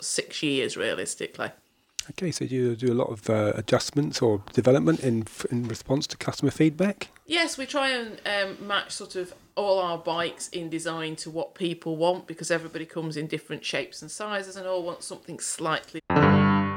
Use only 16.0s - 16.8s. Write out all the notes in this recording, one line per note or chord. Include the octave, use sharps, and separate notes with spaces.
F2
D3
G2